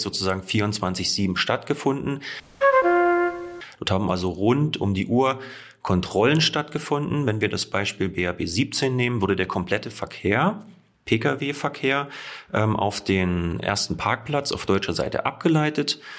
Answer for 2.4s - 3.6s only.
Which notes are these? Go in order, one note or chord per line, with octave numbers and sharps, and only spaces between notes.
C#5
C5
F4